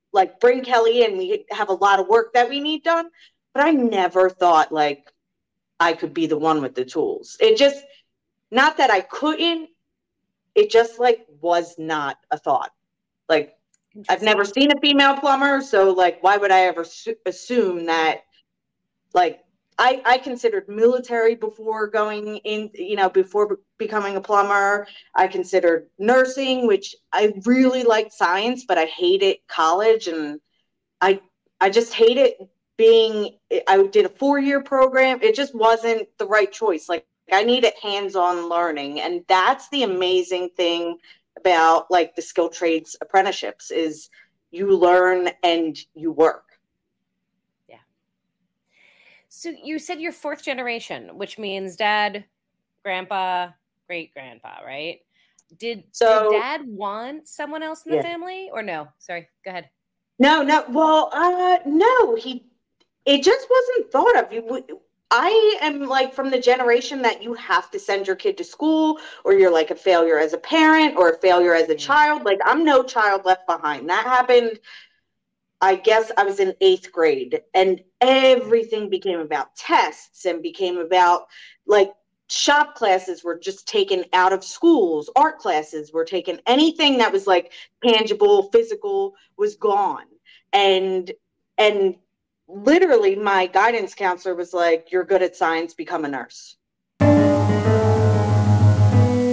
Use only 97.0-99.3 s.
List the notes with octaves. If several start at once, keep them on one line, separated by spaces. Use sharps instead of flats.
G#2 D4
G#3
G#2
G#3
G#2 A3
G#2
G#2
G#3
G#2
G#2
G#2
G#2
G#2 B3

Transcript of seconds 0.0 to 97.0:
like bring Kelly in. We have a lot of work that we need done. But I never thought like I could be the one with the tools. It just, not that I couldn't, it just like was not a thought. Like I've never seen a female plumber. So like, why would I ever su- assume that like I, I considered military before going in, you know, before becoming a plumber. I considered nursing, which I really liked science, but I hated college and I I just hated being I did a four year program. It just wasn't the right choice. Like I needed hands on learning. And that's the amazing thing about like the skill trades apprenticeships is you learn and you work so you said you're fourth generation, which means dad, grandpa, great grandpa, right? Did, so, did dad want someone else in the yeah. family or no? Sorry, go ahead. No, no. Well, uh, no, he, it just wasn't thought of. You, I am like from the generation that you have to send your kid to school or you're like a failure as a parent or a failure as a child. Like I'm no child left behind. That happened I guess I was in eighth grade and everything became about tests and became about like shop classes were just taken out of schools, art classes were taken, anything that was like tangible, physical was gone. And, and literally my guidance counselor was like, you're good at science, become a nurse